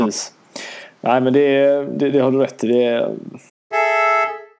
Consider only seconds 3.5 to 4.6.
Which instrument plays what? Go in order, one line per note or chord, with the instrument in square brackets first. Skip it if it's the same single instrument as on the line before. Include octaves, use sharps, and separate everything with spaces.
[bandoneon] G#4 A4 E5